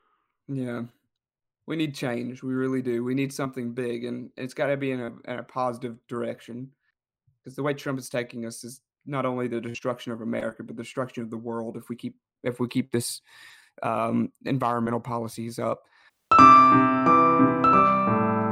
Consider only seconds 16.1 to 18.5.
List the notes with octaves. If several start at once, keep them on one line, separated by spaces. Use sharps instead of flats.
E6
C3 D6
C3
E3 D6
C3
E6
G3 D6
A2